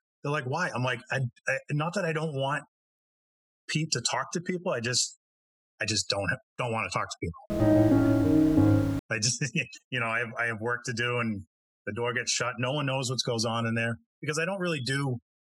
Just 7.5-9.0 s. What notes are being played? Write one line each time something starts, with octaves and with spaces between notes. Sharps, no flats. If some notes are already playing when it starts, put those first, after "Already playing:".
Already playing: E3 G#3
A2 D#4
A2
A2 C#4
F#2 D#3
G#2 C#4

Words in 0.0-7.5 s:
They're like, why? I'm like, I, I, not that I don't want Pete to talk to people. I just, I just don't don't want to talk to people.